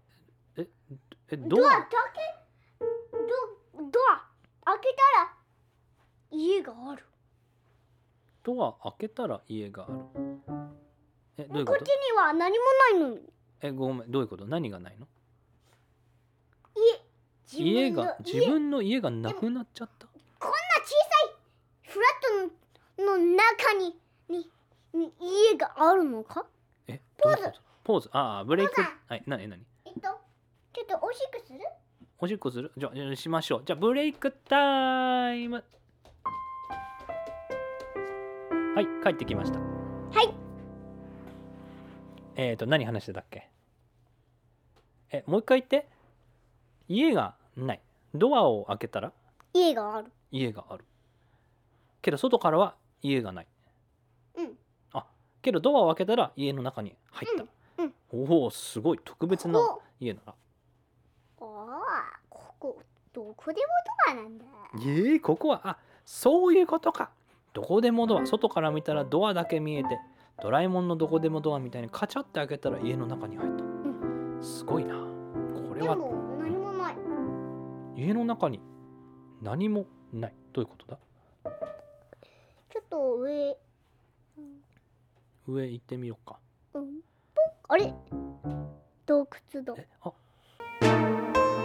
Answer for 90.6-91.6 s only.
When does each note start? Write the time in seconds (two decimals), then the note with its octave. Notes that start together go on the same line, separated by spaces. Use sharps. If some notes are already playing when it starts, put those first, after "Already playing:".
Already playing: A#4
90.82 A#2 A3 D#4 A4
91.35 C5